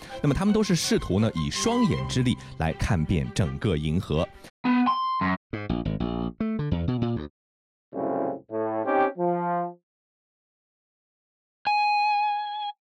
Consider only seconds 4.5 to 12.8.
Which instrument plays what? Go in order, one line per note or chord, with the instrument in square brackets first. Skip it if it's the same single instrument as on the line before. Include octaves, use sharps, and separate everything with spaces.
[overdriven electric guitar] B3
C6
F#2
[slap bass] G#2
A#1
G#1
A#1
A3
D3
E2
B2
A#2
D2
[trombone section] C2 F#2 A2 C#3 C4
A2
C4 C#4 D#4 G4
F3
[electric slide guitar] G#5